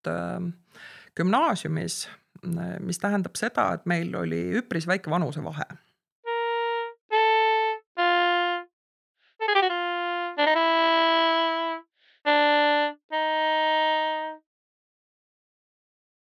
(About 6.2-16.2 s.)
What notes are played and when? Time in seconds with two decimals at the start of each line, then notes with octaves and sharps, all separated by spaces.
6.26 A#4
7.12 A4
7.98 F4
9.41 A4
9.48 G#4
9.55 G4
9.62 F#4
9.70 F4
10.38 D4
10.47 D#4
10.55 E4
12.26 D4
13.12 D#4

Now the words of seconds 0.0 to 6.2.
äh, gümnaasiumis, mis tähendab seda, et meil oli üpris väike vanusevahe.